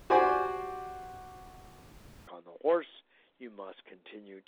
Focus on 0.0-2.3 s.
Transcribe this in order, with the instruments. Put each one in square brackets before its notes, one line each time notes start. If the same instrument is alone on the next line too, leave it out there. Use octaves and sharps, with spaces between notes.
[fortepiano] F#4 G4 C5 D5 G#5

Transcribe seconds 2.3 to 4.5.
on the horse. you must continue